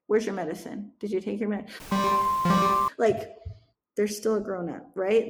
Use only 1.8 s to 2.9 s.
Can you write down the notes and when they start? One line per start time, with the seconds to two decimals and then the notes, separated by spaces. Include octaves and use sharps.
1.91 G3 C6
2.07 C6
2.21 C6
2.45 F3
2.50 G3 D6
2.65 C6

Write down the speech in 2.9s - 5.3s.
Like, they're still a grown up, right?